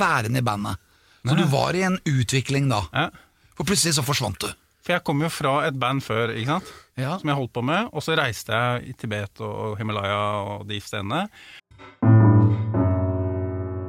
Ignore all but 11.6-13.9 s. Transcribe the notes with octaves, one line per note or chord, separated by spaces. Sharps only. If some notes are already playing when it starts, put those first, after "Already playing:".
A2
G2
F#2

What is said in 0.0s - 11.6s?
værende i bandet. Så du var i en utvikling da. Ja. For plutselig så forsvant du. For jeg kom jo fra et band før, ikke sant? Ja. som jeg holdt på med. Og så reiste jeg i Tibet og Himalaya og de stedene.